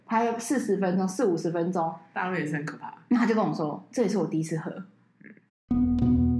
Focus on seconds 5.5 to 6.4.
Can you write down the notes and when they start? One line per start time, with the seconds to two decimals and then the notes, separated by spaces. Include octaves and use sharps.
5.71 E1 B3
6.01 E2 B2 B3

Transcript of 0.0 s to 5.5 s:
还有四十分钟，四五十分钟，大陆也是很可怕。那他就跟我说，这也是我第一次喝。嗯